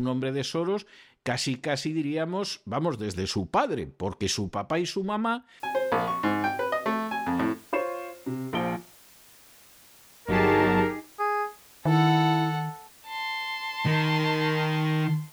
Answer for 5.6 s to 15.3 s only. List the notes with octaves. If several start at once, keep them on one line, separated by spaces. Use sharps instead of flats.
G#5
C5
A#1
C#6
G#2
G5
B4
D#5
A3
G#5
F2
A2
F4 C5 C#5 C#6 C7 E7
C3
A#1 F3 D7 G7
G1 F#3 D#4 G4 G#4 A#4 A5
G#4
D#3 E4 A4 F#5
A5 C6
D#3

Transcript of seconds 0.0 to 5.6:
un hombre de Soros casi casi diríamos, vamos, desde su padre, porque su papá y su mamá